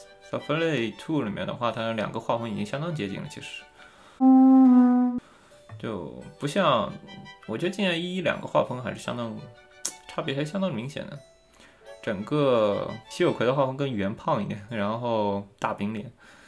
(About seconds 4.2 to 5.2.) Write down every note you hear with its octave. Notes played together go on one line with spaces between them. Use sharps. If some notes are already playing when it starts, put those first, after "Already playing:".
Already playing: C4
B3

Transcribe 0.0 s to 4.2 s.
在《分类 Two》里面的话，它两个画风已经相当接近了，其实